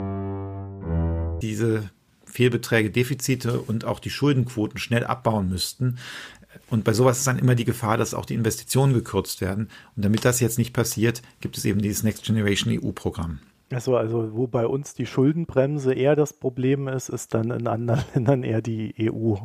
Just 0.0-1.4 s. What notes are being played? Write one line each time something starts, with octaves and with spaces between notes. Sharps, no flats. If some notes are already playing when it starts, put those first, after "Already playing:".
Already playing: G2
E2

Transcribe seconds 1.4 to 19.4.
diese Fehlbeträge, Defizite und auch die Schuldenquoten schnell abbauen müssten. Und bei sowas ist dann immer die Gefahr, dass auch die Investitionen gekürzt werden. Und damit das jetzt nicht passiert, gibt es eben dieses Next Generation EU-Programm. Achso, also wo bei uns die Schuldenbremse eher das Problem ist, ist dann in anderen Ländern eher die EU